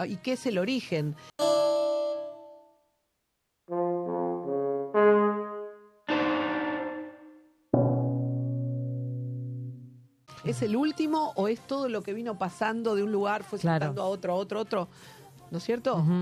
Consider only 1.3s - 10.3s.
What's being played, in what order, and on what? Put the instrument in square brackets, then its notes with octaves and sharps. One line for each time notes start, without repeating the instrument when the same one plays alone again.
[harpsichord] D4 E4
[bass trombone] F3
F2
C#3
G#3
[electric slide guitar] D4 D#4 C5
[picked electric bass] B2 C#4